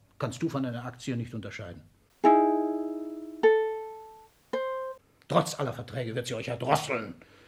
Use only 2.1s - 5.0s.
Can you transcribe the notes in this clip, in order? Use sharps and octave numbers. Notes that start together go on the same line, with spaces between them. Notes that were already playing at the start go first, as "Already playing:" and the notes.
D#4 E4 G#4
A4
C5